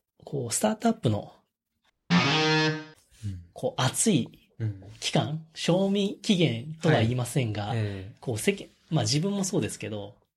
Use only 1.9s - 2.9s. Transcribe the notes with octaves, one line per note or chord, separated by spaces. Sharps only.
F2
B2
C#3
D#3